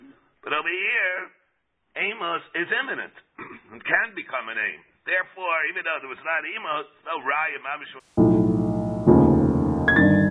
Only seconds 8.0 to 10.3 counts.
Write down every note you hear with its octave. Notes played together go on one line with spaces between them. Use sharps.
B1 A2 F3
F1 D#2 C#3 F3
G#6
G1 G2 D#3 A6